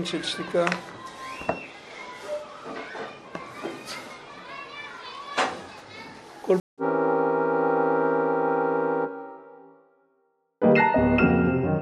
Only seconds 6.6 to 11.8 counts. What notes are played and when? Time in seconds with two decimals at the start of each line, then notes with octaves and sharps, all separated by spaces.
6.80 E3 C4 C#4 G4 A#4
10.62 D#3 G3 A#3 D#4 G#4 B4
10.75 A5 A#5 F#6 A#6 C7 E7
10.94 D1 B3 D#5
11.18 F2 C#3 A#3 F#4 F6 E7
11.47 C3
11.63 F#2 D#3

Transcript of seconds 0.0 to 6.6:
של שתיקה. כל